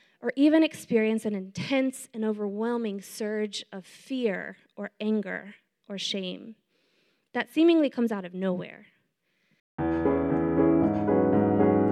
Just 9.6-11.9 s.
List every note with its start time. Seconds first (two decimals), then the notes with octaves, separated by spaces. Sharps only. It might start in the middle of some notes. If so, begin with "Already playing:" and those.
9.78 E2
10.05 E3 C#4 E4 G#4
10.30 E2
10.56 E3 C#4 E4 G#4
10.81 G#2
11.07 F#3 C#4 G#4 B4
11.33 G#2
11.59 F#3 C#4 G#4 B4